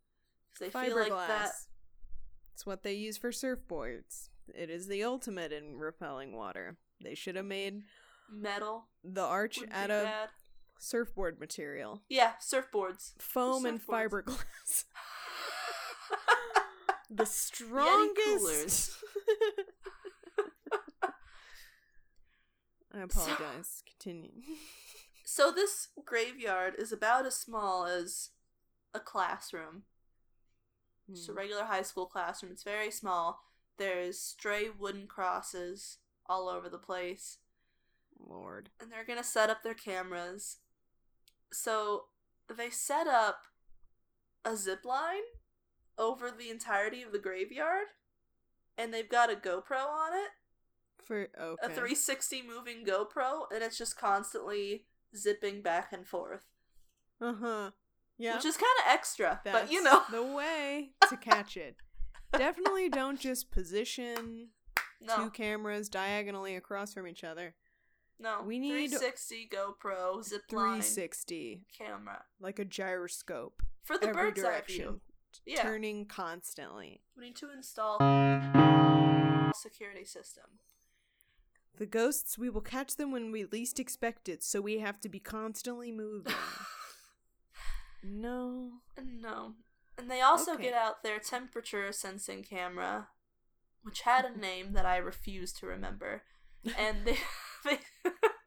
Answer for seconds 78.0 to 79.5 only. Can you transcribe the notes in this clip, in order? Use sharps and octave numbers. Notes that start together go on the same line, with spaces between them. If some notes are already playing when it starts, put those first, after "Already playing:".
Already playing: C#3
C#3
D#3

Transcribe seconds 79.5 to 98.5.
security system. The ghosts, we will catch them when we least expect it, so we have to be constantly moving. no. No. And they also Okay. get out their temperature sensing camera, which had a name that I refuse to remember. And they, they